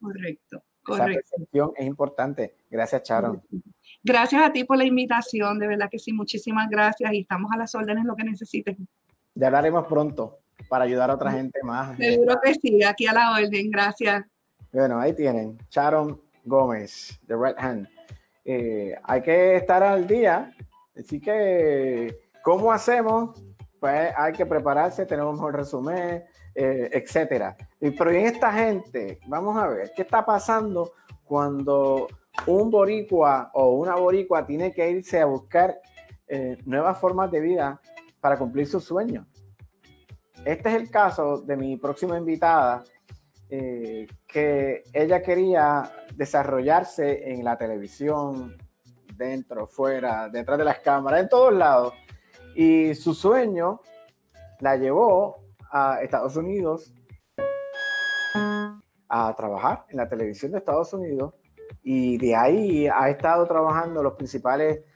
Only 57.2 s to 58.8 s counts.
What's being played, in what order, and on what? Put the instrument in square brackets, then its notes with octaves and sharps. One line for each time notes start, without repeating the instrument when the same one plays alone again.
[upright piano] C#5
[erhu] G#6
[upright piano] G#3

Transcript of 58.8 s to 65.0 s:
a trabajar en la televisión de Estados Unidos y de ahí ha estado trabajando los principales